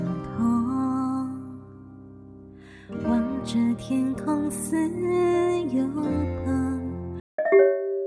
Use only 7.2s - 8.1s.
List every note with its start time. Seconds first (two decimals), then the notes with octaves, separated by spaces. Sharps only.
7.38 D#5
7.45 E5
7.52 G4
7.59 C#5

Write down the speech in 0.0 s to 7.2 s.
同。望着天空似有朋，